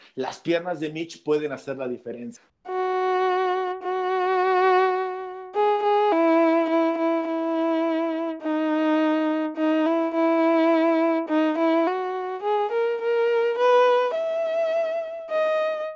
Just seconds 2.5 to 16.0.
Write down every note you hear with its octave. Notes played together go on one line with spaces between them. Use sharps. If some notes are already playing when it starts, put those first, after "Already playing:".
F#4
F#4
G#4
G#4
E4
E4
E4
E4
D#4
D#4
E4
E4
D#4
E4
F#4
G#4
A#4
A#4
B4
E5
D#5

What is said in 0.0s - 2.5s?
las piernas de Mitch pueden hacer la diferencia.